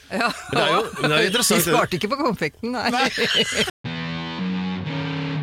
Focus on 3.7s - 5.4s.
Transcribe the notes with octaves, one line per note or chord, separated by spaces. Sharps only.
E3 B3
F#2
D#3 C#4